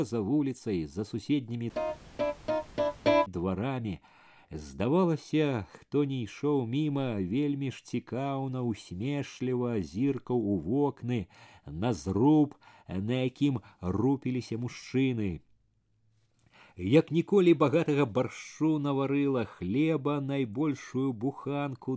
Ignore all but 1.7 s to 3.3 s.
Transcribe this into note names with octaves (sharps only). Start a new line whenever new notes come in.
D#4 F4
D4 E4
D#4 F4
D4 E4
D4 E4